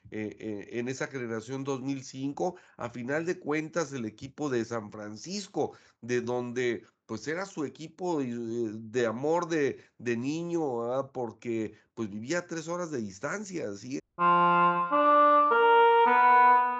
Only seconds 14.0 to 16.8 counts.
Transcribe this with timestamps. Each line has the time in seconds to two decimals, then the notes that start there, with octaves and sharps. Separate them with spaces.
14.19 F3
14.92 D4
15.51 A#4
16.06 B3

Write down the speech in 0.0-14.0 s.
eh, eh, en esa generación 2005. A final de cuentas, el equipo de San Francisco, de donde pues era su equipo de, de amor de, de niño, porque pues vivía tres horas de distancia, ¿sí?